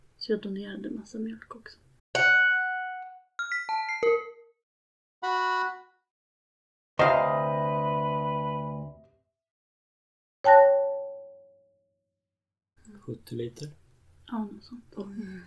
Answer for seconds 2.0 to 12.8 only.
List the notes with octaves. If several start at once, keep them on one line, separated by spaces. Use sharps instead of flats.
F#5
F6
B6
A5
C7
A#4
F#4 F#5 B5
D2 C3 B4 D#5 F5
C#5 G5 A5 F#6 A#6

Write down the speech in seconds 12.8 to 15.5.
70 liter. Ja, något sånt.